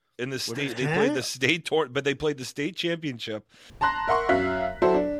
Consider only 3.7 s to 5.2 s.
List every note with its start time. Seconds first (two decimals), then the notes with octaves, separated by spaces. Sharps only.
3.81 A5 A#5 C6 F#6 A#6
4.08 A#4 E5 F#5 C6 C#6
4.29 F#2 F#3 E5 F5 F#6 B6
4.82 F#3 E4 F#4 A4 C5
4.94 D4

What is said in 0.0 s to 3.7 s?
in the state. They played the state tour, but they played the state championship,